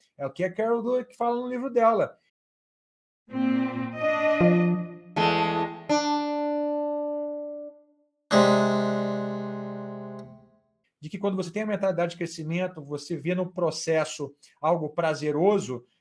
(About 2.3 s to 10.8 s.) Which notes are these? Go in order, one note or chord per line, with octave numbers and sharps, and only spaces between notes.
A#2 C4
D4 D#5
F3
E2 G#3 A3
D4
C3 G#3 D4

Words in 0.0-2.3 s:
É o que a Carol Dweck fala no livro dela,